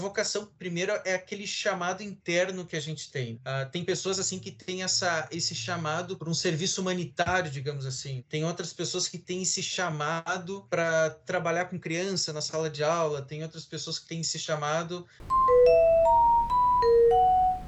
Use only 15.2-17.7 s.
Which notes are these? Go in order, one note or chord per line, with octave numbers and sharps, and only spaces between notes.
C6
B4
E5
A#5
B5
A#4
F#5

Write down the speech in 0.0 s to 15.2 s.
vocação, primeiro, é aquele chamado interno que a gente tem. Uh, tem pessoas, assim, que têm essa, esse chamado para um serviço humanitário, digamos assim. Tem outras pessoas que têm esse chamado para trabalhar com criança na sala de aula, tem outras pessoas que têm esse chamado,